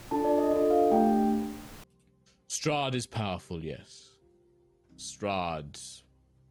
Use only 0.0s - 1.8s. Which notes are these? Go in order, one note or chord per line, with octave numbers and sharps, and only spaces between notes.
D4 F4 A4 A5
D5
D#5
D4 F4 A4 D#5
F5
A3 D4 G4 G5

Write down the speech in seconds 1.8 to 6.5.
Strahd is powerful, yes. Strahd,